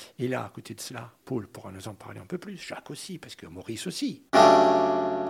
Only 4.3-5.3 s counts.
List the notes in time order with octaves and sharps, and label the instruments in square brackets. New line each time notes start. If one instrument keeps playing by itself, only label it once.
[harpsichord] F#2 C#3 G3 A3 D4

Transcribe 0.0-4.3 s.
Et là, à côté de cela, Paul pourra nous en parler un peu plus, Jacques aussi, parce que Maurice aussi.